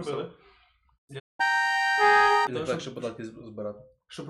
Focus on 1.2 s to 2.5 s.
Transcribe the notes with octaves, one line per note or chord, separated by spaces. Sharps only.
G5 A#5 G6
G#4